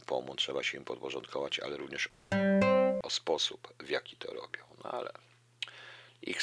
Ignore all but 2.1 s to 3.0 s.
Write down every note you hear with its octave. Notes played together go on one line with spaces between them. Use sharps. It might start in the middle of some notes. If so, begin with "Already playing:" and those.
G3
C4